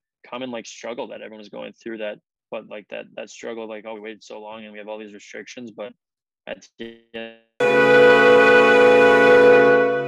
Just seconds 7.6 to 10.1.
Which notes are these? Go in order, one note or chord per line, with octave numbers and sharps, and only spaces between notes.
C#3 A3 F#4 B4